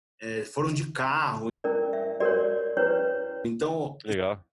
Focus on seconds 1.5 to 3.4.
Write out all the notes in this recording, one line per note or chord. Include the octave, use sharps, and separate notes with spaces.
C#4 E4 A#4 D5
E5
F#4 A#4 C#5 D5
C#4 E4 B4 C#5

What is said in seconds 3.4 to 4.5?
Então, Legal.